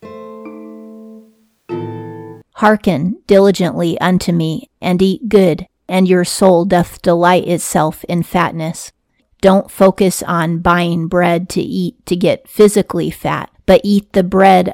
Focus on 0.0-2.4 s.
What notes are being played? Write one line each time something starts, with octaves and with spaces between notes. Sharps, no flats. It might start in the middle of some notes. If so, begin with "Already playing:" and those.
A3 C5
D#4
A2 D#3 E3 B3 F4 A4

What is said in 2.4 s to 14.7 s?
Hearken diligently unto me, and eat good, and your soul doth delight itself in fatness. Don't focus on buying bread to eat to get physically fat, but eat the bread